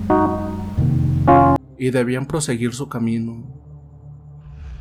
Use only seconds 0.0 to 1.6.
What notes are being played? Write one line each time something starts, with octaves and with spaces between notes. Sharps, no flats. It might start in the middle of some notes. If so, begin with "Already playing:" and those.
Already playing: F#2 G#3
D#4 F#4
F2 C3 D#3 A#3
C#4 F4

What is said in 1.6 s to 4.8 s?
y debían proseguir su camino.